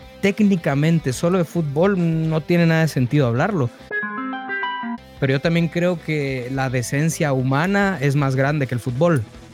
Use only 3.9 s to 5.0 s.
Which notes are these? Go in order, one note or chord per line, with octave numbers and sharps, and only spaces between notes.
G#4
G#3
C4
G5
G4
B5
A#3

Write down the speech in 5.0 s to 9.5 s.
Pero yo también creo que la decencia humana es más grande que el fútbol.